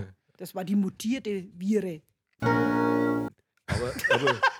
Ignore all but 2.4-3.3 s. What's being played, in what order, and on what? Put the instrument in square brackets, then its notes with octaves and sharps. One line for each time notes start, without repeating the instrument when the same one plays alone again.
[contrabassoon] A#1 [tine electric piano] A#2 [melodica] C#4 [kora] A#4 F#5